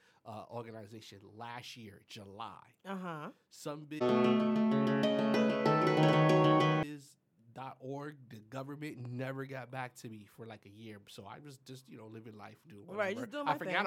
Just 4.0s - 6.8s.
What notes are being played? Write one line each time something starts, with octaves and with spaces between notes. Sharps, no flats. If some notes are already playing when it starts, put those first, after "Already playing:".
Already playing: B2 A4
A3
A3
A3
A3
C#3
C#3
C#3 D#5
A3
A3 B4
A3
D#3 A4
F#3
B4
D#3
C#5
D#3 B4
F#3 C#5
D#3
D#3 B4